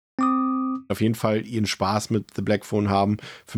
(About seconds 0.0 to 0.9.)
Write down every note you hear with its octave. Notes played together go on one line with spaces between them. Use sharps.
C4 D6 D#6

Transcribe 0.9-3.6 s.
auf jeden Fall ihren Spaß mit The Black Phone haben. Für